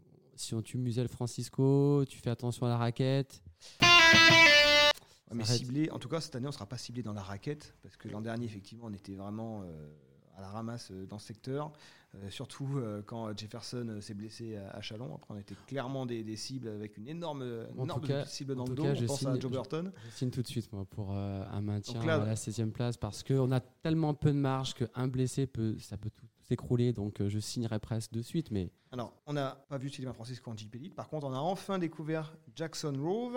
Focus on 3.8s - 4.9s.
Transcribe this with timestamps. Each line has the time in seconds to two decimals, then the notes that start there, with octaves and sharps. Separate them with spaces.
3.83 F4
3.99 E4
4.14 E4
4.31 E4
4.46 D4